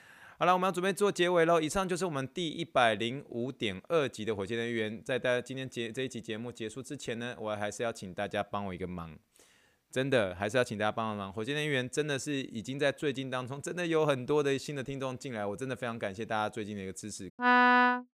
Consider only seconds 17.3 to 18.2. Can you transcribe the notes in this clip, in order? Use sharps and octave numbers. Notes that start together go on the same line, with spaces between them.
B3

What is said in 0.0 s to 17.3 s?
好了，我们要准备做结尾喽。以上就是我们第一百零五点二集的火箭人员。在大家今天节这一集节目结束之前呢，我还是要请大家帮我一个忙，真的还是要请大家帮忙。火箭人员真的是已经在最近当中，真的有很多的新的听众进来，我真的非常感谢大家最近的一个支持。